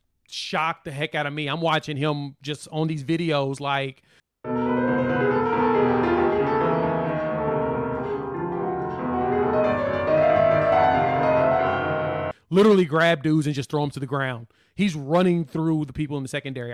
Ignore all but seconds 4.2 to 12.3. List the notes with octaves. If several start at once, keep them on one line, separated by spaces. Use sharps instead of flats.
B2 A4
A#4
B2 B4
C5
C2 C5
C5
C2 B4
G#4
E1 A4
A#4
E2
A4
B2 G#4
G4
E1
F4
D#2 G4
G#4
C#3
A4
E3 A#4
D#2
D#3
D2
A4
C3 A#4
A#4
E1
A4
C#2
G4
G#4
C#3
G4
F3 F4
C#2 G4
F#4
F1
E2
F#4
B2 G4
G#4
F1 A4
D#5
G#1 D5
C#5
F#2
D5
D#3 D#5
E5
F5
G#1
E5
D#3 D5
E5
F2 F#5
F#5
C3 F5
F5
F1
D#5
F#1 E5
F#5
F#2
G5
D#3
F#1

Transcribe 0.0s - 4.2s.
shocked the heck out of me. I'm watching him just on these videos, like